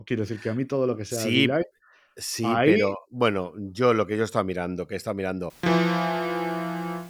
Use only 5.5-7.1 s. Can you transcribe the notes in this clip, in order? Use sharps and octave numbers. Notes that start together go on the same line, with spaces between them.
E3 F3